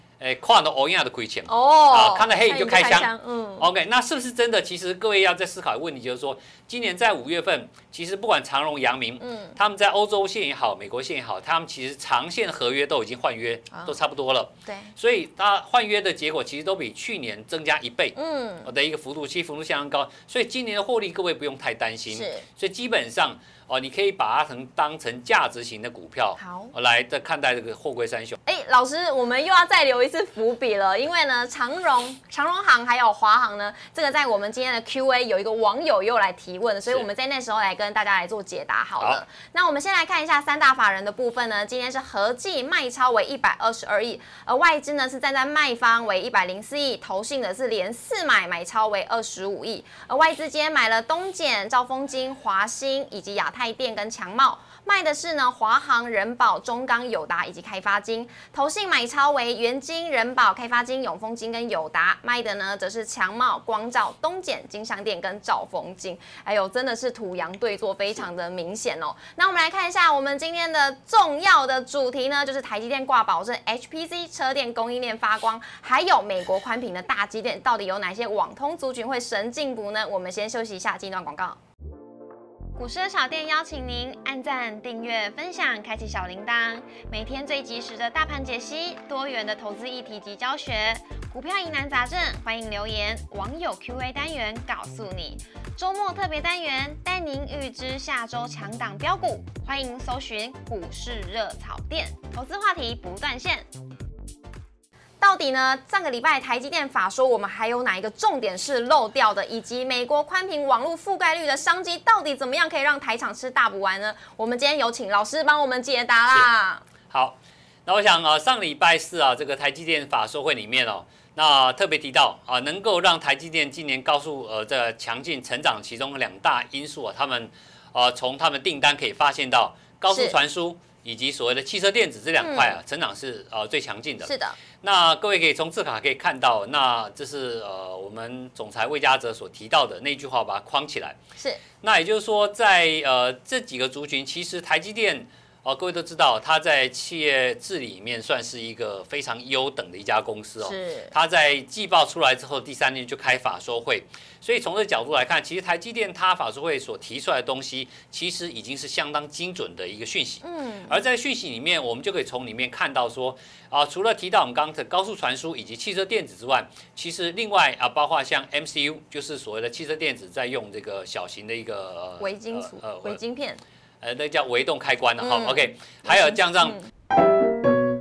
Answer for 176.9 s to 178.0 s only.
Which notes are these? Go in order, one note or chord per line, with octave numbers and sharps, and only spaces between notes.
G5
G3 E5
A#3
B2 C#5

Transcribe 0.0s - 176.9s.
好。哎，看到欧亚的亏钱哦，啊，看到黑影就开枪，嗯，OK，那是不是真的？其实各位要在思考问题，就是说，今年在五月份，其实不管长荣、阳明，嗯，他们在欧洲线也好，美国线也好，他们其实长线合约都已经换约，都差不多了，对，所以它换约的结果其实都比去年增加一倍，嗯，的一个幅度，其实幅度相当高，所以今年的获利各位不用太担心，是，所以基本上。哦，你可以把它成当成价值型的股票，好。来的看待这个货柜三雄。哎，老师，我们又要再留一次伏笔了，因为呢，长荣、长荣行还有华航呢，这个在我们今天的 Q&A 有一个网友又来提问，所以我们在那时候来跟大家来做解答好了。那我们先来看一下三大法人的部分呢，今天是合计卖超为一百二十二亿，而外资呢是站在卖方为一百零四亿，投信的是连四买买超为二十五亿，而外资今天买了东碱、兆丰金、华兴以及亚。太电跟强茂卖的是呢华航、人保、中钢、友达以及开发金，投信买超为元金、人保、开发金、永丰金跟友达，卖的呢则是强茂、光照、东碱、金商店跟兆丰金。哎呦，真的是土洋对坐非常的明显哦。那我们来看一下我们今天的重要的主题呢，就是台积电挂保证，HPC 车电供应链发光，还有美国宽屏的大机电，到底有哪些网通族群会神进补呢？我们先休息一下，进段广告。股市小店邀请您按赞、订阅、分享、开启小铃铛，每天最及时的大盘解析、多元的投资议题及教学、股票疑难杂症，欢迎留言。网友 Q&A 单元告诉你，周末特别单元带您预知下周强档标股，欢迎搜寻股市热炒店，投资话题不断线。到底呢？上个礼拜台积电法说，我们还有哪一个重点是漏掉的？以及美国宽频网络覆盖率的商机到底怎么样可以让台厂吃大补丸呢？我们今天有请老师帮我们解答啦。好，那我想啊，上礼拜四啊，这个台积电法说会里面哦，那特别提到啊，能够让台积电今年高速呃这强劲成长，其中两大因素啊，他们呃从他们订单可以发现到高速传输。以及所谓的汽车电子这两块啊，成长是呃最强劲的。是的。那各位可以从字卡可以看到，那这是呃我们总裁魏家泽所提到的那句话，把它框起来。是。那也就是说，在呃这几个族群，其实台积电。哦，各位都知道，它在企业治理里面算是一个非常优等的一家公司哦。是。它在季报出来之后，第三年就开法说会，所以从这角度来看，其实台积电它法说会所提出来的东西，其实已经是相当精准的一个讯息。嗯。而在讯息里面，我们就可以从里面看到说，啊，除了提到我们刚刚的高速传输以及汽车电子之外，其实另外啊，包括像 MCU，就是所谓的汽车电子在用这个小型的一个微金属呃微晶片。呃，那叫微动开关的哈，OK，还有加上